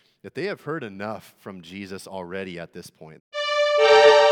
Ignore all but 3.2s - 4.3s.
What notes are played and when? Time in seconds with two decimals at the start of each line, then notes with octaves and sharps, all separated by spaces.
3.32 D5
3.76 A4 D5 G5 A#5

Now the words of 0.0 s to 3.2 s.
that they have heard enough from Jesus already at this point.